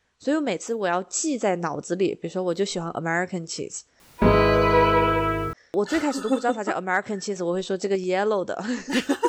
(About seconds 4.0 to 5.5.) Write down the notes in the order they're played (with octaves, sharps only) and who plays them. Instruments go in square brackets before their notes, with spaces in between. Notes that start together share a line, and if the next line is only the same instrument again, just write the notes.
[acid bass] G#1 [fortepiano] G#3 [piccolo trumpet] E4 [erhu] B4